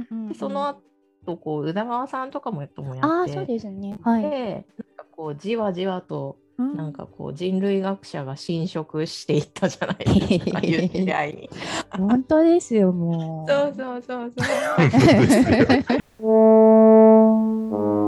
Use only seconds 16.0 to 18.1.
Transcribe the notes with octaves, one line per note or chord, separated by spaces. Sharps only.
A3
G#2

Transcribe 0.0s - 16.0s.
でその後こう宇田川さんとかもやっともやああ、ってそうですね。はい。でなんかこうじわじわとうんなんかこう人類学者が侵食していったじゃないで すか、UCI に。本当ですよ、もう。そうそうそうそう。